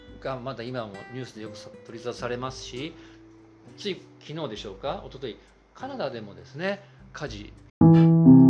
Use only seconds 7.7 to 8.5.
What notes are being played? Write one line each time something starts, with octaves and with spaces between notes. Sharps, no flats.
E3
C3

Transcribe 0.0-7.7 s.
がまだ今もニュースでよく取り沙汰されますしつい昨日でしょうか一昨日カナダでもですね火事